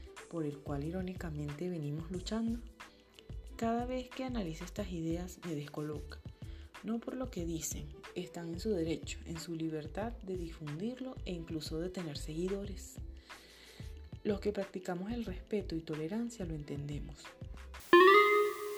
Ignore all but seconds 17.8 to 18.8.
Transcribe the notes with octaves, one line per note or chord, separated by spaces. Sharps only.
F4
F#4
G4
G#4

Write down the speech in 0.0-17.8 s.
por el cual irónicamente venimos luchando? Cada vez que analizo estas ideas me descoloca no por lo que dicen, están en su derecho, en su libertad de difundirlo e incluso de tener seguidores. Los que practicamos el respeto y tolerancia lo entendemos.